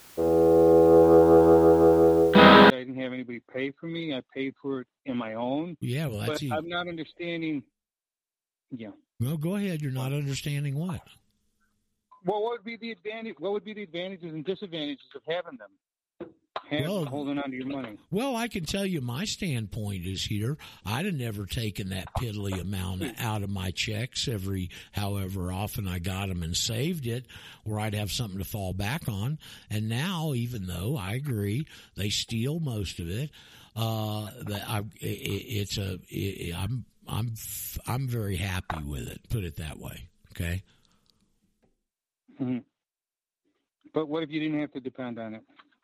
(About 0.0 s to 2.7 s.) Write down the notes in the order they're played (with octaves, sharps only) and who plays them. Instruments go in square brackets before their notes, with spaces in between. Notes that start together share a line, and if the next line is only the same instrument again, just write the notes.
[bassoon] E2
[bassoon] E2 [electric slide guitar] G3 G#3 C4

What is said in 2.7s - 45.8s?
I didn't have anybody pay for me. I paid for it in my own. Yeah, well, but I'm not understanding. Yeah. Well, go ahead. You're not understanding what? Well, what would be the advantage? What would be the advantages and disadvantages of having them? Well- holding on to your money. Well, I can tell you my standpoint is here. I'd have never taken that piddly amount out of my checks every however often I got them and saved it, where I'd have something to fall back on. And now, even though I agree they steal most of it, uh, I, it, it's a, it, I'm, I'm, I'm very happy with it. Put it that way. Okay. Mhm. But what if you didn't have to depend on it?